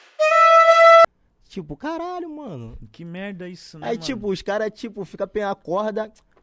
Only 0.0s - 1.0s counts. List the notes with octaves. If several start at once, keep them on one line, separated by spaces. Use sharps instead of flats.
D#5
E5
E5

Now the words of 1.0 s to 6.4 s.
Tipo, caralho, mano. Que merda isso, né? Aí, mano? tipo, os caras, tipo, fica a corda.